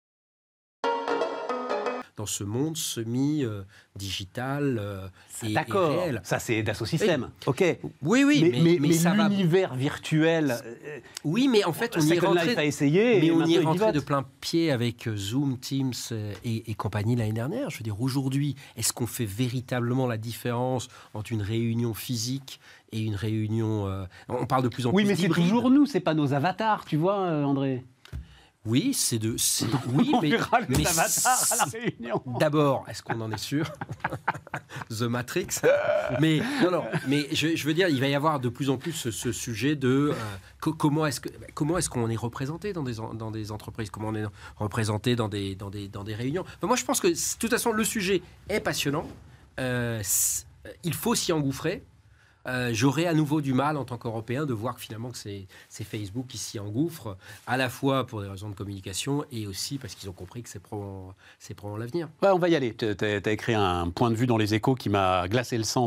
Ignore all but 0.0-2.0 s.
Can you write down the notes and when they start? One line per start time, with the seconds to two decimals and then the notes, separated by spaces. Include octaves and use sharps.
0.84 C#4 A#4
1.08 C#3 F3 A#4
1.21 E5
1.49 B3
1.70 G#3 D5 G#5
1.86 B3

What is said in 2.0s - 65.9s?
dans ce monde semi-digital euh, et D'accord. réel. Ça, c'est Dassault Systèmes. Ok. Oui, oui, mais, mais, mais ça va. l'univers virtuel. euh, Oui, mais en fait, on y est rentré. A essayé. Mais on y est rentré de plein pied avec euh, Zoom, Teams euh, et, et compagnie l'année dernière. Je veux dire, aujourd'hui, est-ce qu'on fait véritablement la différence entre une réunion physique et une réunion. euh, on parle de plus en Oui, plus mais c'est toujours nous, c'est pas nos avatars, tu vois, euh, André. Oui, c'est de. Oui, On mais. verra les mais avatars à la réunion. D'abord, est-ce qu'on en est sûr? The Matrix. Mais non, non. Mais je, je veux dire, il va y avoir de plus en plus ce, ce sujet de euh, co- comment est-ce que comment est-ce qu'on est représenté dans des dans des entreprises, comment on est représenté dans des dans des dans des réunions? Enfin, moi, je pense que de toute façon, le sujet est passionnant. Euh, il faut s'y engouffrer. Euh, J'aurais à nouveau du mal en tant qu'Européen de voir que finalement que c'est Facebook qui s'y engouffre, à la fois pour des raisons de communication et aussi parce qu'ils ont compris que c'est probablement, probablement l'avenir. Ouais, on va y aller. Tu as, écrit un point de vue dans les échos qui m'a glacé le sang,